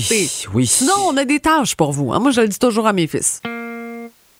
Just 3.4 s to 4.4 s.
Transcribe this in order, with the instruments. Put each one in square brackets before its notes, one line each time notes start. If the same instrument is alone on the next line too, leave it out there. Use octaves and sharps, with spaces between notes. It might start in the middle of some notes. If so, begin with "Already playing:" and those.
[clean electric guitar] A#3